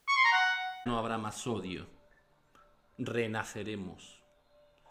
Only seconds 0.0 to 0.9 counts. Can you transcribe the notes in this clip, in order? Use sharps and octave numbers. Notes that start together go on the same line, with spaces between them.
C#6
C6
A#5
F#5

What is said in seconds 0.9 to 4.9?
no habrá más odio. Renaceremos.